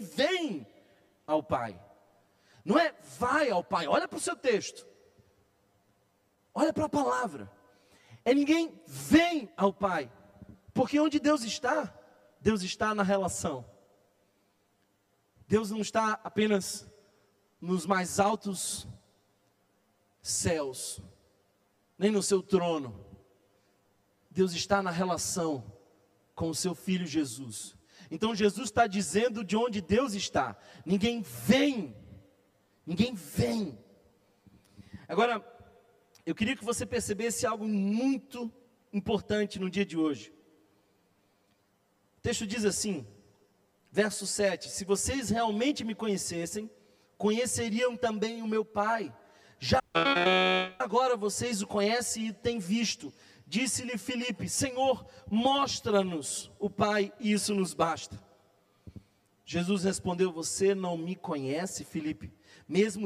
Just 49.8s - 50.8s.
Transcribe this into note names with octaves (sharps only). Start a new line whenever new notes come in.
E3
C#4
F3
F#3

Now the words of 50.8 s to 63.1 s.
agora vocês o conhecem e têm visto. Disse-lhe Filipe: Senhor, mostra-nos o Pai, e isso nos basta. Jesus respondeu: Você não me conhece, Filipe, mesmo